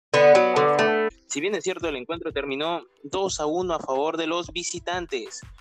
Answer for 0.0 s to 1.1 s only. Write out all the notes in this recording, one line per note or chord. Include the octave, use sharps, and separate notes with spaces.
D3 B3
F#3
D3
A3